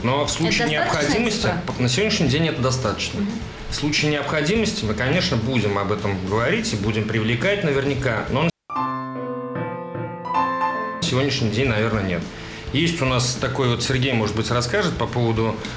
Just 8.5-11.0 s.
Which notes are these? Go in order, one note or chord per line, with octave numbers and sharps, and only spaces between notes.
D6
C3 A5 C6
B3
F3
F3
B5
C4 A5 C6
A5 C6
A3